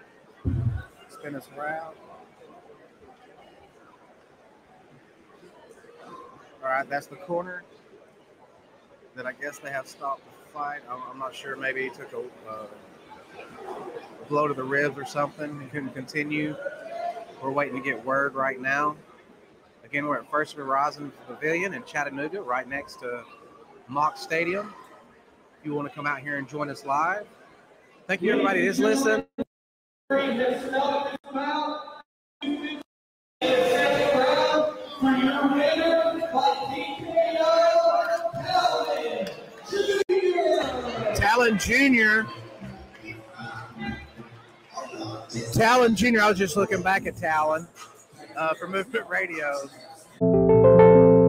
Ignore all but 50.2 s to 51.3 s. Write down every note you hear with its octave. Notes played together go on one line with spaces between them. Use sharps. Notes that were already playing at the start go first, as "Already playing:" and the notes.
Already playing: A#2 F3 C4 A4 E5
C2 G4
A#2 A4
C5
F3 A4
C4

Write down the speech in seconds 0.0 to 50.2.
Spin us around. All right, that's the corner that I guess they have stopped the fight. I'm, not sure. Maybe he took a uh, blow to the ribs or something. He couldn't continue. We're waiting to get word right now. Again, we're at First Horizon Pavilion in Chattanooga, right next to Mock Stadium. You want to come out here and join us live, thank you everybody that's listening. Talon Jr. Talon Jr. I was just looking back at Talon uh, for Movement Radio,